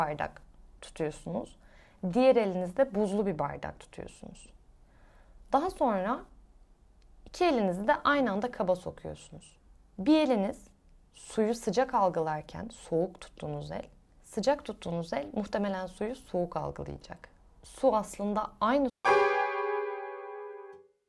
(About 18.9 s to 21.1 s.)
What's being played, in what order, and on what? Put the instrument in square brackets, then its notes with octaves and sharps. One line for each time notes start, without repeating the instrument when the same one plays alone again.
[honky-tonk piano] G4 G#4 B4 C#5 G5 D6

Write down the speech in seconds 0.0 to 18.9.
bardak tutuyorsunuz. Diğer elinizde buzlu bir bardak tutuyorsunuz. Daha sonra iki elinizi de aynı anda kaba sokuyorsunuz. Bir eliniz suyu sıcak algılarken soğuk tuttuğunuz el, sıcak tuttuğunuz el muhtemelen suyu soğuk algılayacak. Su aslında aynı